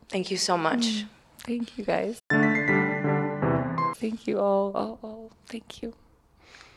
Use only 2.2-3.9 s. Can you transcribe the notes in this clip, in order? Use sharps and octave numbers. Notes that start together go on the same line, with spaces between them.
D3 A3 D4 A6
B6
C7
D3 G3 D4 B6
D3 G3 D4
E2 C3 E3
C6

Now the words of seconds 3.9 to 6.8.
Thank you all. all, all. Thank you.